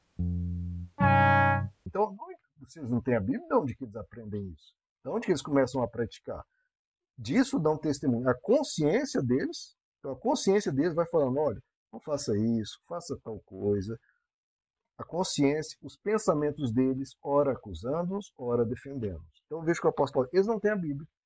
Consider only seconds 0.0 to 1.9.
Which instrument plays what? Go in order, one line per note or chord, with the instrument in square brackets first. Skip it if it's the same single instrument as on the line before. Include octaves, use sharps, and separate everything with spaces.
[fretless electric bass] F2
[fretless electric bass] G2 C3 F#3 [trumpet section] C#4 D#4 G#5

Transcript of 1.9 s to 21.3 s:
Então, vocês não têm a Bíblia, de onde que eles aprendem isso? De onde que eles começam a praticar? Disso dão testemunho. A consciência deles, então a consciência deles vai falando, olha, não faça isso, faça tal coisa. A consciência, os pensamentos deles, ora acusando-os, ora defendendo-os. Então vejo que o apóstolo Paulo, eles não têm a Bíblia,